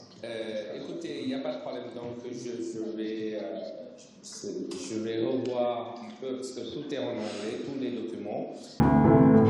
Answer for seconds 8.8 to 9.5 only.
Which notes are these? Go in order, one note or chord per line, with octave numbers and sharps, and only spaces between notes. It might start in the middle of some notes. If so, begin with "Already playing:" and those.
Already playing: D2 C3 E3 A3
C3 E3 A3
A2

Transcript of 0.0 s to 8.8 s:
Euh, écoutez, il n'y a pas de problème, donc je, je vais, je vais revoir un peu, parce que tout est en anglais, tous les documents.